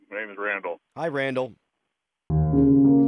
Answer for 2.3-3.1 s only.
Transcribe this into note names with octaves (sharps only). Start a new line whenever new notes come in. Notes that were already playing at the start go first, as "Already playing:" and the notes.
Already playing: D#2
C#3
A#3